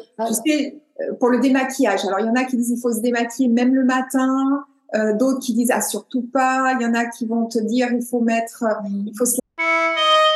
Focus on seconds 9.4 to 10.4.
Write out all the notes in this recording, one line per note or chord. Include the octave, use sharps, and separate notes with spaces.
E4 C#7
D#5 G7